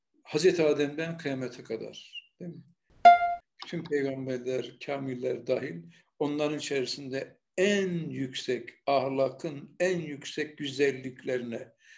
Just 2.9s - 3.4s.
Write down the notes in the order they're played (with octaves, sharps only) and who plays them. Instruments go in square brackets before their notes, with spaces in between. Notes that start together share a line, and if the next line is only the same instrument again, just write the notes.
[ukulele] F5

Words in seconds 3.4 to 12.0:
Bütün peygamberler, kamiller dahil onların içerisinde en yüksek ahlakın en yüksek güzelliklerine,